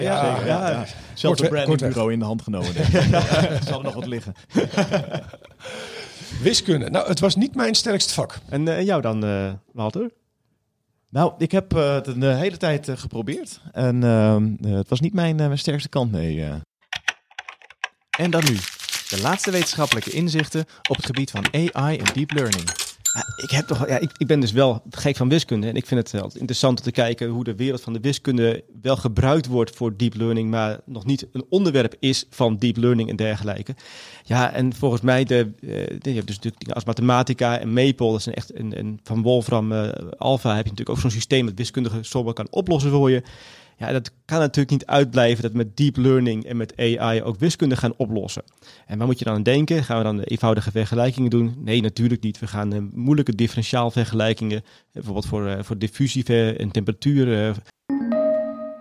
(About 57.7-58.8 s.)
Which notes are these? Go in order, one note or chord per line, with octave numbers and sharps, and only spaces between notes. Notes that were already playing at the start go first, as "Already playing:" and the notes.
C#4
A#3
D#5